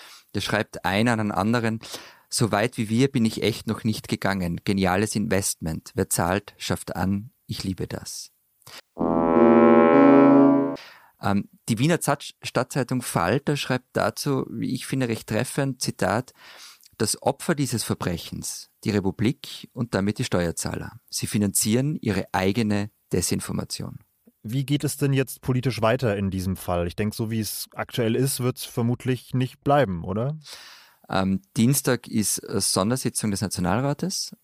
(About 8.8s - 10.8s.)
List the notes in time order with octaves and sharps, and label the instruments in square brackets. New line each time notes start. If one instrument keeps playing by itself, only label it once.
[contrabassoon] F1 [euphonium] E2
[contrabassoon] A#2
C#3